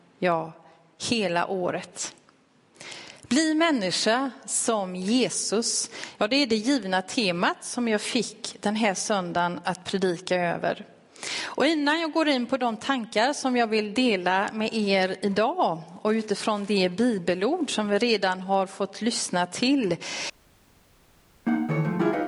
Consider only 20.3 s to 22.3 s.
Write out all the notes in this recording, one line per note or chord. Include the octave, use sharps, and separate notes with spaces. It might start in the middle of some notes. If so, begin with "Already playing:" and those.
A#3 D#4 F#5
D#3 E3 A4 C#5
G#2 F3 A3
G3 E4 F4 G#4 E5
D#4 G4 B4 C#5 D#5 F5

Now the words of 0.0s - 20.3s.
ja, hela året. Bli människa som Jesus. Ja, det är det givna temat som jag fick den här söndagen att predika över. Och innan jag går in på de tankar som jag vill dela med er idag och utifrån det bibelord som vi redan har fått lyssna till